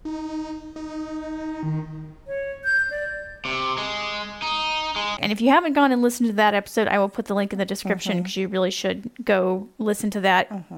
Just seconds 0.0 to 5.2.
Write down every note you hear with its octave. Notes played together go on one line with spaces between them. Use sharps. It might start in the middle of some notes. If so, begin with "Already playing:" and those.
D#4
D#4
D#3
C#5
G6
D5
C3
G#3
D#4
G#3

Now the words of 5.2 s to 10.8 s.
And if you haven't gone and listened to that episode, I will put the link in the description Mm-hmm. because you really should go listen to that.